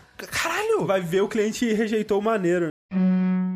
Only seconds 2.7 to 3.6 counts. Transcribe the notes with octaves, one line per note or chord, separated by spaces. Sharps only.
F#3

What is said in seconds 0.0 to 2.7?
Caralho. Vai ver o cliente rejeitou o maneiro,